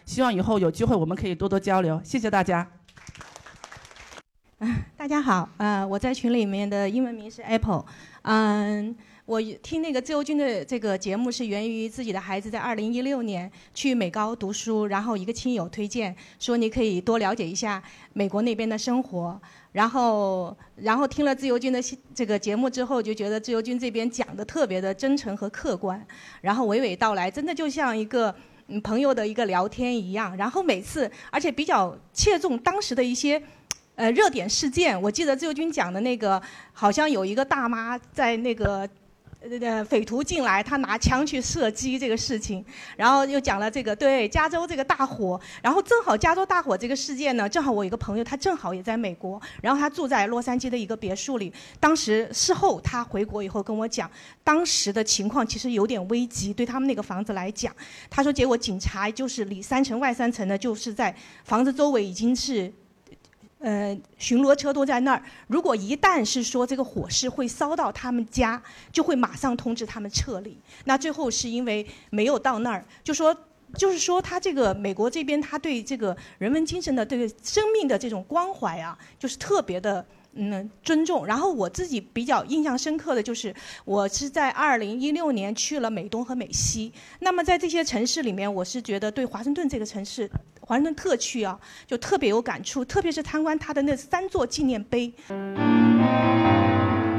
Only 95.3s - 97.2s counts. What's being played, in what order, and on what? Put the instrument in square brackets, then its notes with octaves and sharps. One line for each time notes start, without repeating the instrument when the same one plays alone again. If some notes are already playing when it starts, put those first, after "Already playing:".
Already playing: [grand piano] G3
[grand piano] A2 [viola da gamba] A#3 D4
[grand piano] A#2
[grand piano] A#2 [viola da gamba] C4 D#4
[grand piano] A2
G2
[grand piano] A2 [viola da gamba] A3